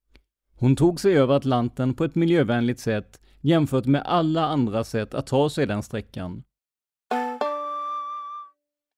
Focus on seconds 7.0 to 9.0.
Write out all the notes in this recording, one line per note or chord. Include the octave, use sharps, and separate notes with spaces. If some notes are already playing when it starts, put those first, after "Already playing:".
B3 A5
D4 D6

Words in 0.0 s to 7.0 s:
Hon tog sig över Atlanten på ett miljövänligt sätt jämfört med alla andra sätt att ta sig den sträckan.